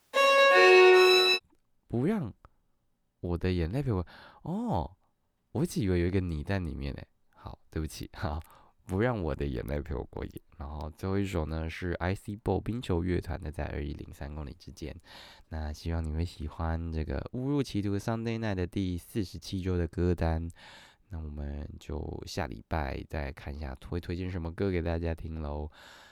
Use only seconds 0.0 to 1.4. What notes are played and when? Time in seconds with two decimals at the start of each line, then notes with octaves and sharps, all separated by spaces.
0.15 C#5
0.51 F#4 A#4
0.94 E6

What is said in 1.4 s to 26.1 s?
不让我的眼泪陪我哦，我一直以为有一个你在里面呢。好，对不起哈，不让我的眼泪陪我过夜。然后最后一首呢是 IC BO 冰球乐团的在二一零三公里之间。那希望你会喜欢这个误入歧途 Sunday Night 的第四十七周的歌单。那我们就下礼拜再看一下会推荐什么歌给大家听喽。